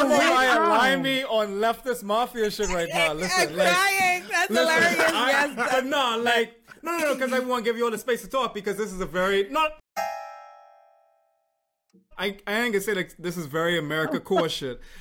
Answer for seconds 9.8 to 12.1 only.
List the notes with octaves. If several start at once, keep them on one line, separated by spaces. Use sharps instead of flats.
D5 E5 F5 G5 G#5 A#5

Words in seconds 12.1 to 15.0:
I, I ain't gonna say like this is very America core shit.